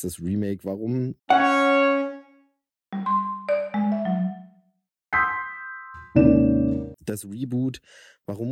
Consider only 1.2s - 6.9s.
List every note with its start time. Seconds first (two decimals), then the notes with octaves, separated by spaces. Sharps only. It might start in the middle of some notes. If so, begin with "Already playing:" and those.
1.30 C#4 C#5 F#5
2.93 G3
3.06 C6
3.49 D5
3.74 G#3
3.92 E5
4.05 F#3
5.13 C6 D#6 E6 G6 B6 C7
6.15 G#1 D#2 C3 C#4 D5 E7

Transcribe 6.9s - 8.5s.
das Reboot, warum